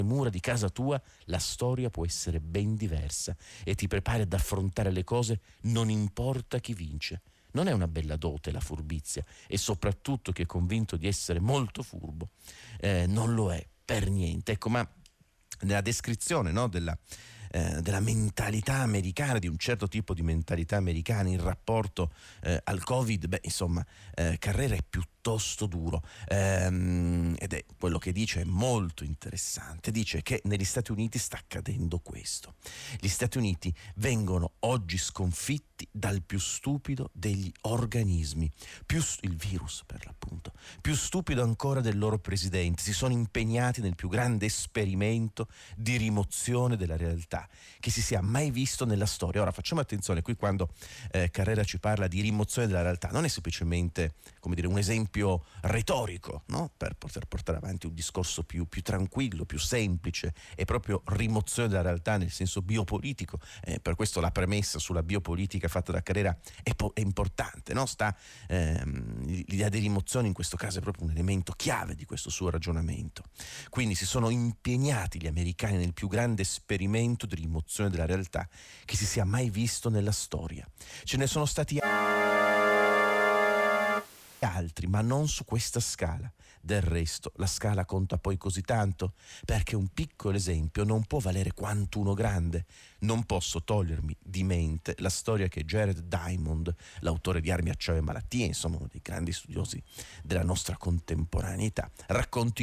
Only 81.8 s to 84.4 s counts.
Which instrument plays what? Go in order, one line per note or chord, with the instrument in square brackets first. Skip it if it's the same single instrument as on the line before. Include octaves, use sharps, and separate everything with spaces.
[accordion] G#2 G#3 A3 G#4 D5 F5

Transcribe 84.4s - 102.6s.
altri, ma non su questa scala. Del resto, la scala conta poi così tanto, perché un piccolo esempio non può valere quanto uno grande. Non posso togliermi di mente la storia che Jared Diamond, l'autore di Armi, Acciaio e Malattie, insomma uno dei grandi studiosi della nostra contemporaneità, racconta